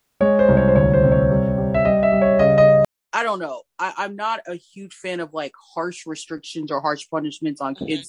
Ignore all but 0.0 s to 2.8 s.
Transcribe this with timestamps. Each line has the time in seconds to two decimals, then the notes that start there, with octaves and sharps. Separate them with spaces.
0.20 G#3 C#5
0.39 C5
0.49 C2
0.57 C#5
0.68 C5
0.75 D2 C#5
0.94 C5
1.03 C3
1.12 C#5
1.31 G3
1.58 G3
1.74 E5
1.85 G3 D#5
2.03 E5
2.12 G3
2.21 C#5
2.39 C#3 D#5
2.58 D#5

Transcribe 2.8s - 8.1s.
I don't know. I, I'm not a huge fan of like harsh restrictions or harsh punishments on kids